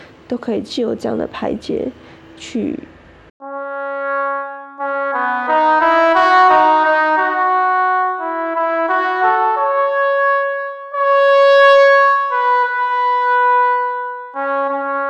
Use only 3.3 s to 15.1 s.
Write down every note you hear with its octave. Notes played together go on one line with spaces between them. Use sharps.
C#4
C#4
B3
D#4
E4
F#4
D#4
D#4
F#4
E4
E4
F#4
A4
C#5
C#5
B4
B4
C#4
C#4